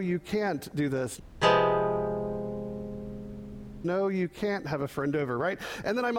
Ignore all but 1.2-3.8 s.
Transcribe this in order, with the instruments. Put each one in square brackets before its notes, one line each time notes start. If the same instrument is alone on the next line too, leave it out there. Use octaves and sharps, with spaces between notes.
[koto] C3 F3 G#3 B3 C4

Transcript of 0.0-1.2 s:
you can't do this.